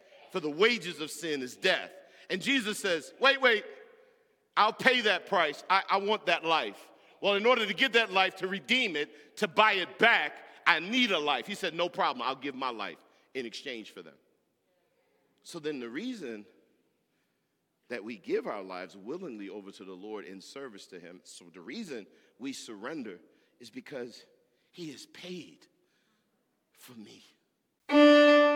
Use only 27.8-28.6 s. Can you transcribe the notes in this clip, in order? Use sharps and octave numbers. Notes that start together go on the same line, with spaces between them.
D4